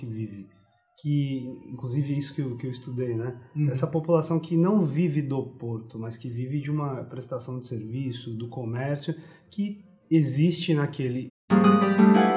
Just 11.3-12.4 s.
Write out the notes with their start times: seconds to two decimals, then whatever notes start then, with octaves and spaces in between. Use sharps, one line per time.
11.50 G#2 F3 G3 A#3 C#4
11.64 G3 G#3 D#6 F#6
11.81 G4 D5 B5
11.98 G3 A3 D4
12.14 E4 F4 B4 F#5 G#5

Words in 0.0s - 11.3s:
vive que inclusive é isso que eu, que eu estudei, né? Uhum. Essa população que não vive do porto, mas que vive de uma prestação de serviço, do comércio, que existe naquele